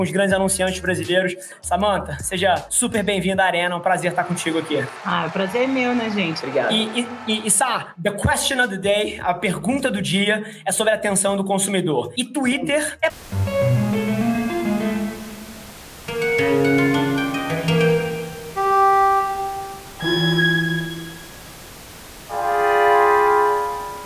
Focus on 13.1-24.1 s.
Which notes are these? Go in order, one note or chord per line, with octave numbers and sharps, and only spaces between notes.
G2
C#5
B2
G#3
A4
A3
A#3
A#3
F4
G#3
A3
A#3
F#5
C#3
F#5
F4
D4
G5
D#5
E3
A#3
G5
G4
E3 E4 F4 G#6
F4 G#4 D5 F5 G5 B5